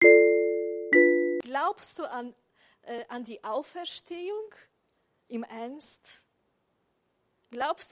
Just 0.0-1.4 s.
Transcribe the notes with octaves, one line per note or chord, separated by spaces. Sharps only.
F4 A4 D5 C7
D4 F4 B4 B6